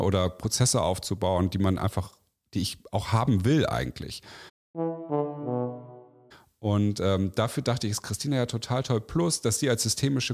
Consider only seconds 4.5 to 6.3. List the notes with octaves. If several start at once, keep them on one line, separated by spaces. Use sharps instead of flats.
E3
D3
B2